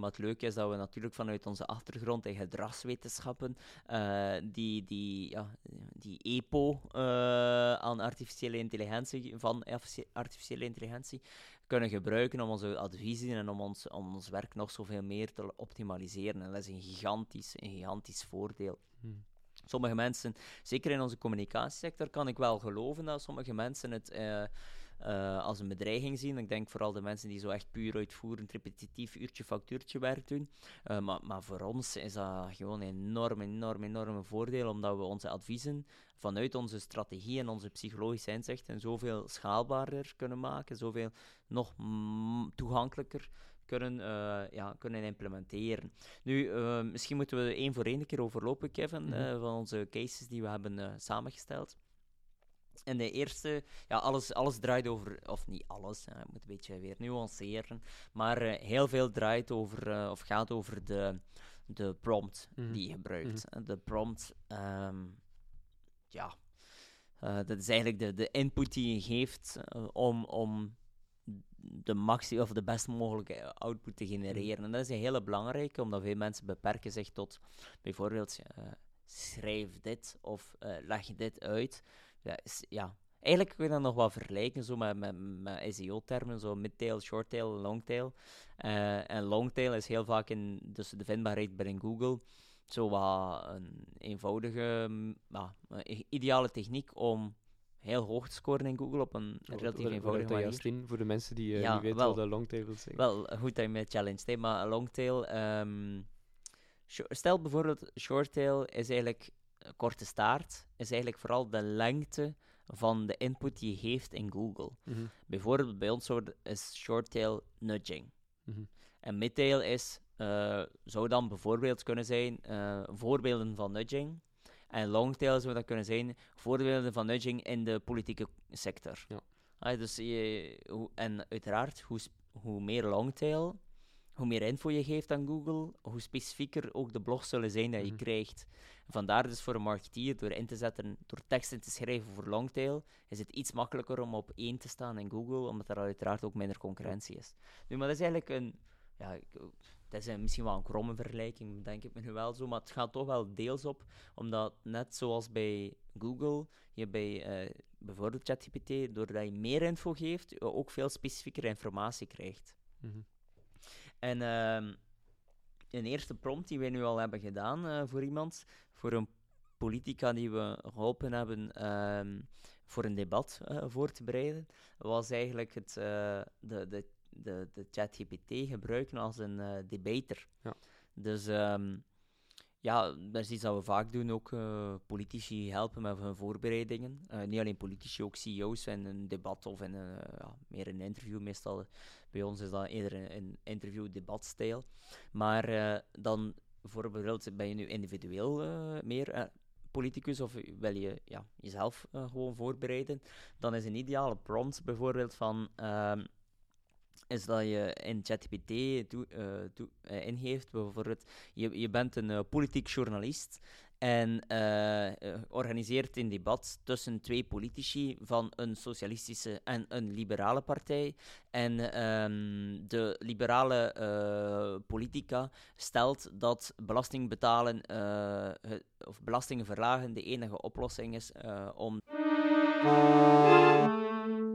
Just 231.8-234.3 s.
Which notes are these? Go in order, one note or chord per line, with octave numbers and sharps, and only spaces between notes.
D4 D#4
D3
F4 G#4 A5
A3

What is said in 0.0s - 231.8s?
maar het leuke is dat we natuurlijk vanuit onze achtergrond in gedragswetenschappen uh, die, die, ja, die EPO uh, aan artificiële intelligentie, van artificiële intelligentie kunnen gebruiken om onze adviezen en om ons, om ons werk nog zoveel meer te optimaliseren. En dat is een gigantisch, een gigantisch voordeel. Hmm. Sommige mensen, zeker in onze communicatiesector, kan ik wel geloven dat sommige mensen het uh, uh, als een bedreiging zien. Ik denk vooral de mensen die zo echt puur uitvoerend, repetitief uurtje factuurtje werk doen. Uh, maar, maar voor ons is dat gewoon een enorm, enorm, enorm voordeel, omdat we onze adviezen vanuit onze strategie en onze psychologische inzichten zoveel schaalbaarder kunnen maken, zoveel nog toegankelijker kunnen, uh, ja, kunnen implementeren. Nu, uh, misschien moeten we één voor één keer overlopen, Kevin, mm -hmm. van onze cases die we hebben samengesteld. En de eerste, ja, alles, alles draait over, of niet alles, hè, ik moet een beetje weer nuanceren, maar heel veel draait over, of gaat over de, de prompt mm -hmm. die je gebruikt. Mm -hmm. De prompt, um, ja, dat is eigenlijk de, de input die je geeft om, om de maxi of de best mogelijke output te genereren. Mm. En dat is een hele belangrijke, omdat veel mensen beperken zich tot bijvoorbeeld uh, schrijf dit of uh, leg dit uit. Ja, is, ja, eigenlijk kun je dat nog wel vergelijken zo met, met, met SEO-termen, zo midtail, shorttail, longtail. Uh, en longtail is heel vaak in dus de vindbaarheid binnen Google zo wat een eenvoudige, uh, ideale techniek om heel hoog te scoren in Google op een relatief eenvoudige manier. juist in voor de mensen die uh, ja, niet weten wel, wat een longtail wil zeggen? Wel, goed dat je mij challenge, maar longtail... Um, stel bijvoorbeeld, shorttail is eigenlijk korte staart, is eigenlijk vooral de lengte van de input die je geeft in Google. Mm -hmm. Bijvoorbeeld bij ons is shorttail nudging. Mm -hmm. En midtail is, uh, zou dan bijvoorbeeld kunnen zijn, uh, voorbeelden van nudging en longtail zou dat kunnen zijn voorbeelden van nudging in de politieke sector. Ja. Ah, dus je, en uiteraard, hoe, hoe meer longtail, hoe meer info je geeft aan Google, hoe specifieker ook de blogs zullen zijn dat je mhm. krijgt. Vandaar dus voor een marketeer, door in te zetten, door teksten te schrijven voor longtail, is het iets makkelijker om op één te staan in Google, omdat er uiteraard ook minder concurrentie is. Nu, maar dat is eigenlijk een ja, dat is misschien wel een kromme vergelijking, denk ik me nu wel zo, maar het gaat toch wel deels op, omdat net zoals bij Google, je bij uh, bijvoorbeeld ChatGPT, doordat je meer info geeft, je ook veel specifiekere informatie krijgt. Mhm. En uh, een eerste prompt die wij nu al hebben gedaan uh, voor iemand, voor een politica die we geholpen hebben ehm, voor een debat uh, voor te bereiden, was eigenlijk het, uh, de, de, de, de ChatGPT gebruiken als een uh, debater. Ja. Dus um, ja, dat is iets dat we vaak doen, ook politici helpen met hun voorbereidingen. niet alleen politici, ook CEO's in een debat of in een, ja, meer een interview. Meestal bij ons is dat eerder een, interview-debatstijl. Maar dan bijvoorbeeld ben je nu individueel meer politicus of wil je ja, jezelf gewoon voorbereiden, dan is een ideale prompt bijvoorbeeld van uh, is dat je in ChatGPT uh, uh, ingeeft, bijvoorbeeld, je, je bent een politiek journalist en uh, organiseert een debat tussen twee politici van een socialistische en een liberale partij. En um, de liberale uh, politica stelt dat belasting betalen of belastingen verlagen de enige oplossing is om